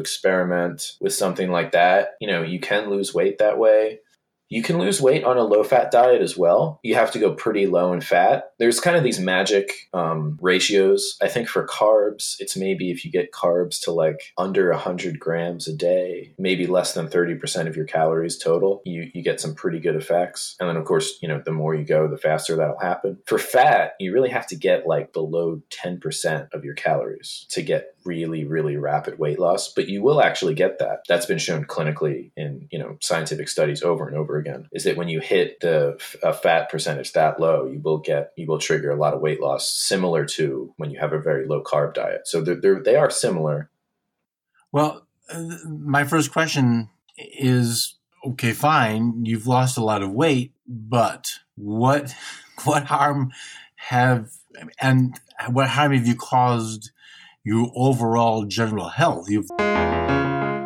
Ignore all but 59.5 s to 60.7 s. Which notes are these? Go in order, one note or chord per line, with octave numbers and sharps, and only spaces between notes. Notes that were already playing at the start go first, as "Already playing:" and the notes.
Already playing: F4
G#3
E2
E2
C#3
C#3
G#3